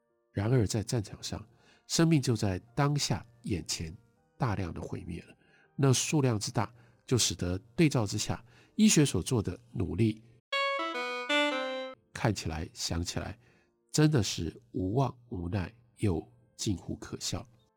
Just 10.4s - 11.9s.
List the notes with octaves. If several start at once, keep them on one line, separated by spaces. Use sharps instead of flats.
C#5
E4
B3
D4
C4